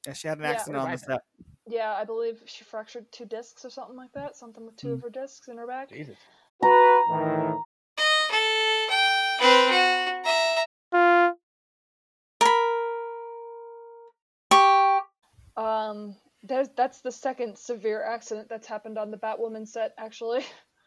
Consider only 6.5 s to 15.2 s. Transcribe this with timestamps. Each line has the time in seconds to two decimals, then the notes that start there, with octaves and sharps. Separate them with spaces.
6.62 F#4 B4 A#5
7.09 A2 D#3 E3
7.98 D#5
8.31 A4
8.90 G5
9.40 C4 B4
9.71 F#4
10.24 E5 A#5
10.94 F4
12.41 A#4 B5
14.51 G4 C#6